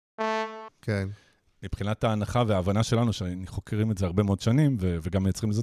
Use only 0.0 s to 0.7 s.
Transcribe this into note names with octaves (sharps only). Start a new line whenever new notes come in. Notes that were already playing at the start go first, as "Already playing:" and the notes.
A3